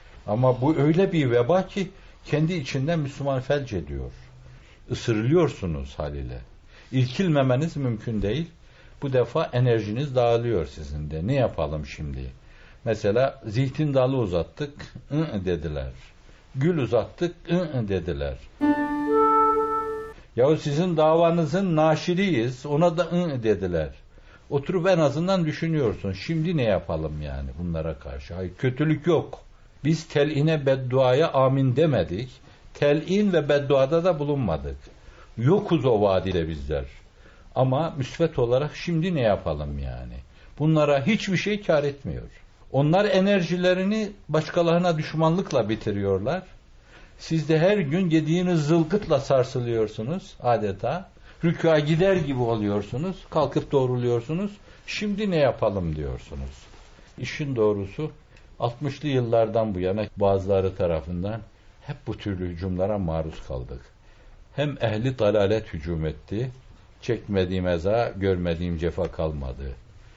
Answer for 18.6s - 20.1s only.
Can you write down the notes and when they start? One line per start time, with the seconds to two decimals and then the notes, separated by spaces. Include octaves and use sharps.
18.61 D4
19.08 A4
19.54 A4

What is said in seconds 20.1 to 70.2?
Yahu sizin davanızın naşiriyiz, ona da ı dediler. Oturup en azından düşünüyorsun. Şimdi ne yapalım yani bunlara karşı? Hayır, kötülük yok. Biz tel'ine bedduaya amin demedik. Tel'in ve bedduada da bulunmadık. Yokuz o vadide bizler. Ama müsvet olarak şimdi ne yapalım yani? Bunlara hiçbir şey kar etmiyor. Onlar enerjilerini başkalarına düşmanlıkla bitiriyorlar. Siz de her gün yediğiniz zılgıtla sarsılıyorsunuz adeta. Rükûa gider gibi oluyorsunuz. Kalkıp doğruluyorsunuz. Şimdi ne yapalım diyorsunuz. İşin doğrusu 60'lı yıllardan bu yana bazıları tarafından hep bu türlü hücumlara maruz kaldık. Hem ehli dalalet hücum etti, çekmediğim eza, görmediğim cefa kalmadı.